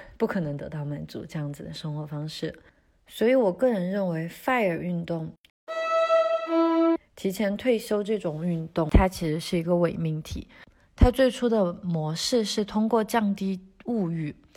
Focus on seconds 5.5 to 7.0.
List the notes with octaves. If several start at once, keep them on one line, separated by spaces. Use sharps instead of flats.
E5
E4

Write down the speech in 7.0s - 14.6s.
提前退休这种运动，它其实是一个伪命题。它最初的模式是通过降低物欲，